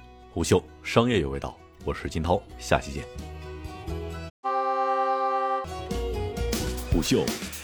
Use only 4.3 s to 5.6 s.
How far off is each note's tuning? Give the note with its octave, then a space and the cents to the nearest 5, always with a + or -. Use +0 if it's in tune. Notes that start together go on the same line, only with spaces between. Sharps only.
C4 +20 G4 +0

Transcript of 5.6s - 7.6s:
虎嗅，